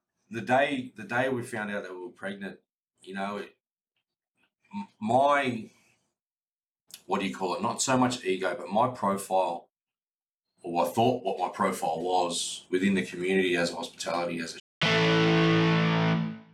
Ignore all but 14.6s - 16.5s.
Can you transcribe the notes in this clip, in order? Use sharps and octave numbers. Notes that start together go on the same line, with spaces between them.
E3 A3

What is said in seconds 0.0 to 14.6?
the day the day we found out that we were pregnant, you know, it, my what do you call it? Not so much ego, but my profile, or I thought what my profile was within the community as a hospitality, as a